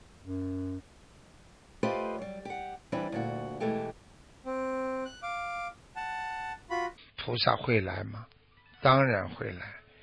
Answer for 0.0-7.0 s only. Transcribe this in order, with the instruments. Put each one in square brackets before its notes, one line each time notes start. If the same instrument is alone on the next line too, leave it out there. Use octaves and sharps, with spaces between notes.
[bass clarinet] F#2
[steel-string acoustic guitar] A3 F4 G4 B4 C5 D#5
F#3 G3
G4 F#5
E3 G3 C4 D4 B4
D2 A#2 F#4
B2 E3 G#3 A3 G4
[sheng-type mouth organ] C4
F#6
F5 D6
F#5 A5
F4 F#4 B5